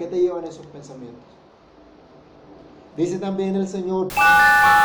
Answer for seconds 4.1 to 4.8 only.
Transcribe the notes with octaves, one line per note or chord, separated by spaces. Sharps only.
G#5 D6 F#6 E7
A6
G#5 C#6 E6 A6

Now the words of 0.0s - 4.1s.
qué te llevan esos pensamientos? Dice también el Señor,